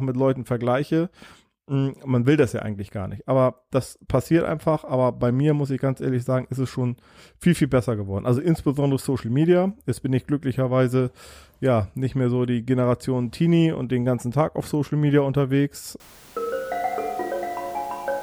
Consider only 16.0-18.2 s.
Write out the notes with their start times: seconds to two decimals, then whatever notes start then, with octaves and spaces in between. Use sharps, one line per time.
16.37 A#4
16.52 C5
16.72 F5
16.84 F#5
16.98 A4
17.19 F4
17.32 C#5
17.43 F5
17.57 B5
17.75 G#5
17.91 B5
18.08 C#5